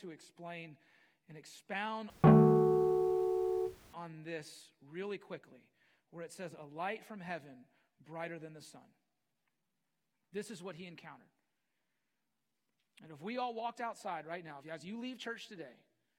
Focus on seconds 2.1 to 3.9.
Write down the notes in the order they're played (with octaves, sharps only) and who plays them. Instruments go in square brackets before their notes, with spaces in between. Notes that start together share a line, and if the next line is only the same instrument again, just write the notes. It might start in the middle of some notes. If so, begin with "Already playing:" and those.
[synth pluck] D#3 G3 A3 [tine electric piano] F#4 A4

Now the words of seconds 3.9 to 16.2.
on this really quickly, where it says, A light from heaven brighter than the sun. This is what he encountered. And if we all walked outside right now, if as you leave church today,